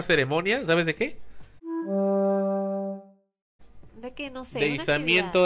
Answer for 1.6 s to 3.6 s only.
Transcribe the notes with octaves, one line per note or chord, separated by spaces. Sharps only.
E4
G3